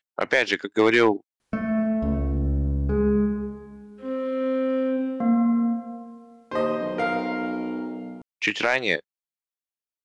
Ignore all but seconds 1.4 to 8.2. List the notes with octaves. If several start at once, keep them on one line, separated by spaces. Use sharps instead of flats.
A3
C#2
G#3
C4
A#3
D#2 C5 D#5
B1
A#4 F5